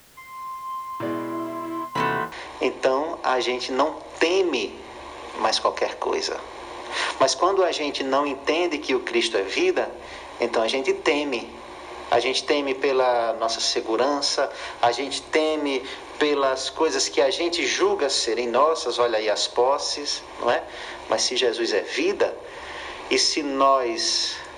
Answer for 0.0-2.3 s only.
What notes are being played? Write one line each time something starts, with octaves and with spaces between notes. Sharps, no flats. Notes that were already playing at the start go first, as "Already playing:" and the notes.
C6
B2 G#3 E4 D5
D#2 C3 E3 A3 F#4 A4 B5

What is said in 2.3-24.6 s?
então a gente não teme mais qualquer coisa. Mas quando a gente não entende que o Cristo é vida, então a gente teme. A gente teme pela nossa segurança, a gente teme pelas coisas que a gente julga serem nossas, olha aí as posses, não é? Mas se Jesus é vida, e se nós